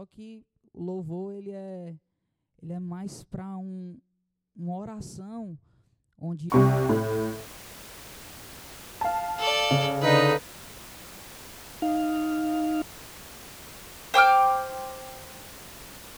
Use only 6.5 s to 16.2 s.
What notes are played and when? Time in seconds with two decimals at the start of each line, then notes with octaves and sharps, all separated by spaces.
6.52 C2 C3 C#6
6.89 A2
9.01 F5 A5
9.39 A4 D5
9.71 C#3
10.02 D3 D#4 B4
11.82 D#4 F5
14.14 C5 G5 D6 F6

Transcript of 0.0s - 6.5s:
que o louvor ele é ele é mais para um, uma oração onde